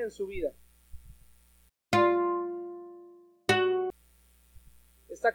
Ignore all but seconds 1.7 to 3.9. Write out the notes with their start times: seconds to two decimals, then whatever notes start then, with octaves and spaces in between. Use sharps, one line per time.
1.93 F4
3.49 F#4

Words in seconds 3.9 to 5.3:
Está